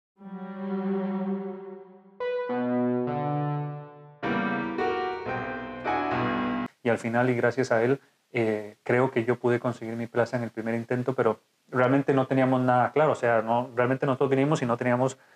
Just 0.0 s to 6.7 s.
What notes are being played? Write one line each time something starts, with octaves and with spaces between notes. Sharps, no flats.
F#3 G3
B4
B2
D3
C#3 E3 G3 A#3 B3
F#4 G4 A#4
B1 C4 G5
D4 E4 F#4 D#5 F#5 G#5
B1 G2 B2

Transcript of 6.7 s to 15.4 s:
y al final y gracias a él eh, creo que yo pude conseguir mi plaza en el primer intento, pero realmente no teníamos nada claro, o sea, no, realmente nosotros vinimos y no teníamos